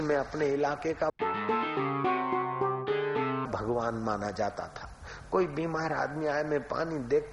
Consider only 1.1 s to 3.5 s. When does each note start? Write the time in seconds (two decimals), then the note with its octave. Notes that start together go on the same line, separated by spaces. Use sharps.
1.21 F#2 A4
1.35 G#2
1.49 A#2 A4
1.63 D#3
1.77 C#3 G4
2.04 C3 F#4
2.32 F#4
2.61 G4
2.88 D3 G#4
3.16 C3 A4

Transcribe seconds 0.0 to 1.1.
मैं अपने इलाके का